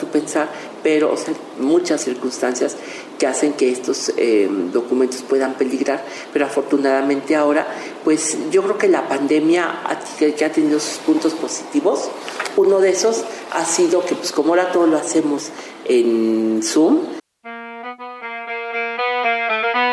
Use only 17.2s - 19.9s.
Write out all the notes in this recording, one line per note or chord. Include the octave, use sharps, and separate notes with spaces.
A#3
B3
B3
A#3
A#3
A#3
B3
A#3
A3
A#3
B3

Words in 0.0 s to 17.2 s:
tú pensar, pero muchas circunstancias que hacen que estos eh, documentos puedan peligrar, pero afortunadamente ahora, pues yo creo que la pandemia que ha tenido sus puntos positivos, uno de esos ha sido que pues como ahora todo lo hacemos en Zoom,